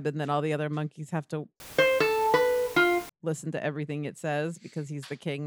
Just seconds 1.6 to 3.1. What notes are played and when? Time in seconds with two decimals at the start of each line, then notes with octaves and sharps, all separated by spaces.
1.78 C5
2.00 A4
2.34 B4
2.76 F4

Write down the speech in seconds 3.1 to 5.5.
listen to everything it says because he's the king